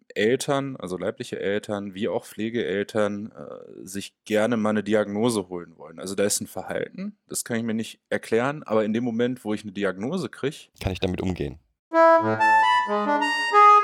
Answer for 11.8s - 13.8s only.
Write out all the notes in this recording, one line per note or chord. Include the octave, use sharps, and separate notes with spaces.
E4
A2
A5
B5
G#3
D4
A#5
G#4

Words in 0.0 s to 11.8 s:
Eltern, also leibliche Eltern wie auch Pflegeeltern, äh, sich gerne mal eine Diagnose holen wollen. Also da ist ein Verhalten, das kann ich mir nicht erklären, aber in dem Moment, wo ich eine Diagnose kriege, Kann ich damit umgehen?